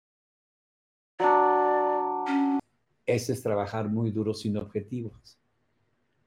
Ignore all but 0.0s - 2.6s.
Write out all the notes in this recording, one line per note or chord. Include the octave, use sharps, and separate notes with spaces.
F#3 D4 D5
C#4